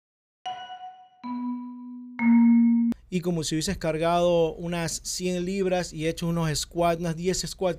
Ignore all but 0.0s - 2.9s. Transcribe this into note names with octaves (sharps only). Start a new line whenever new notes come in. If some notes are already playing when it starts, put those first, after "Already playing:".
F#5
B3
A#3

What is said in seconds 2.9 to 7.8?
y como si hubieses cargado unas 100 libras y hecho unos squats, unas 10 squats,